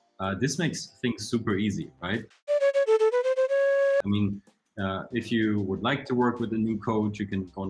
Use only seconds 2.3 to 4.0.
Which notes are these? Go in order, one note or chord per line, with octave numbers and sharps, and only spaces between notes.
D5
C#5
C#5
A4
A4
B4
C5
C5
C#5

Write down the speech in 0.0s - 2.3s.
Uh, this makes things super easy, right?